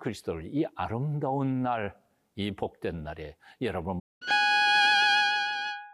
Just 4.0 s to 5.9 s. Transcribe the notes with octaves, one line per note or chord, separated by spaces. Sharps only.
G#5 F#6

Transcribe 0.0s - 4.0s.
그리스도를 이 아름다운 날, 이 복된 날에 여러분